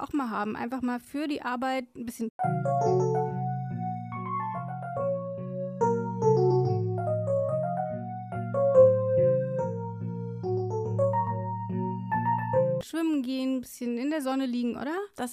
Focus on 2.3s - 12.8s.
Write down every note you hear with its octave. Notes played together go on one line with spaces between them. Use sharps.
F#5
C3 D#3 F#3 F5
C#5
A4
C3 F3 F#4
A4
F#5
C3 F#3
A#2 F3
A#2 F#3 C#6
C6
A5
C3 F3 F5
F#5
F5
A#2 F3 C#5
C3 F#3
A#2 F#3 A#4
C3 F#3 A4
F#4
F#4
A2 F3 F#4
F5
A2 F3 D#5
C#5
C3 F3 D#5
F5
F#5
A#2 F#3
A#2 F#3 F5
C#5
A2 F#3 C5
C3 D#3 F#3
A2 F3 A#4
A#2 F3
A2 F#3 F#4
F#4
A4
A2 F#3 A#4
C#5
A#5
A2 F#3 A#5
A#2 F#3
A#2 F3 A5
A#5
A5
C3 D#3 F#3 C5